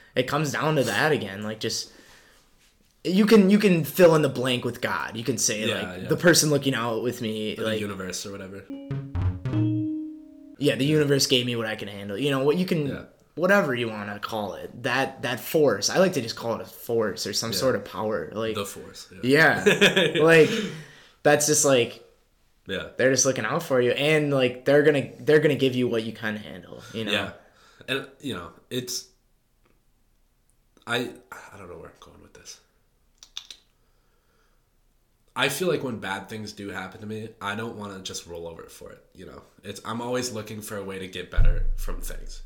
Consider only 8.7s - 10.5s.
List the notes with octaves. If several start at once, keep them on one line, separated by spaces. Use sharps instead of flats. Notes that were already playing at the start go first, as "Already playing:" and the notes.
Already playing: C#4
C#3
F2
F#2
C3
A#2 D#4